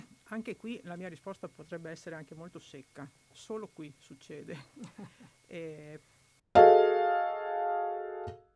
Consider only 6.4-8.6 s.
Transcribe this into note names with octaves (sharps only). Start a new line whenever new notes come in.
F#4 G#4 A4 D#5 F5